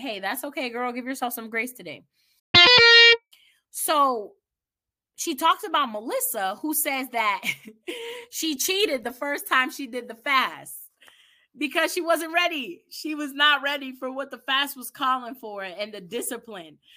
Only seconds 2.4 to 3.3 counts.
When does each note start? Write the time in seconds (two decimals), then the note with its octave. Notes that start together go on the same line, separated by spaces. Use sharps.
2.55 F4
2.67 B4
2.78 A#4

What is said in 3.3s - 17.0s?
So she talks about Melissa, who says that she cheated the first time she did the fast because she wasn't ready. She was not ready for what the fast was calling for and the discipline.